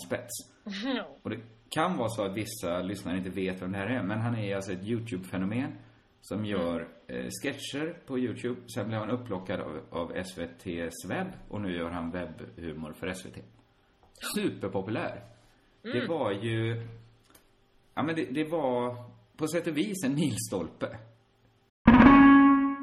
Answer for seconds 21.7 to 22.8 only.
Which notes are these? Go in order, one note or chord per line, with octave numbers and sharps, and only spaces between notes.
A#3
B3
A#3
C#4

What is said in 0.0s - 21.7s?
Spets. Ja. Och det kan vara så att vissa lyssnare inte vet vem det här är, men han är alltså ett YouTube-fenomen som gör eh, sketcher på YouTube. Sen blev han upplockad av, av SVT's webb och nu gör han webbhumor för SVT. Superpopulär. Det Mm. var ju... Ja, men det, det var på sätt och vis en milstolpe.